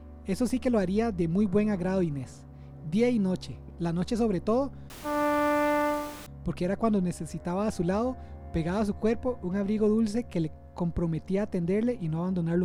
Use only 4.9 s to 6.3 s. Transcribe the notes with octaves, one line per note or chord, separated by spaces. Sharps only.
D4